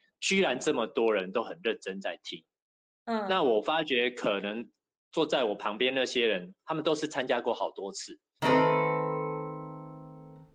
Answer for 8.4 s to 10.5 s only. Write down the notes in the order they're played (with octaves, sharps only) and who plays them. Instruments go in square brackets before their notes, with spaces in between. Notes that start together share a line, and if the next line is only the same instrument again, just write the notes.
[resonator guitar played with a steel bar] D#3 A3 C4 A4 B4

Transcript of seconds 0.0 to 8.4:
居然这么多人都很认真在听。嗯，那我发觉可能坐在我旁边那些人，他们都是参加过好多次。